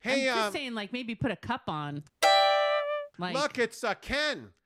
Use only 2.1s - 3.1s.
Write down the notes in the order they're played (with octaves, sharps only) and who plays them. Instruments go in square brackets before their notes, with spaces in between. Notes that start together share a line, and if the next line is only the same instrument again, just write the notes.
[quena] D5 [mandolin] E5 G5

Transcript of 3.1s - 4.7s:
Like, look, it's uh, Ken.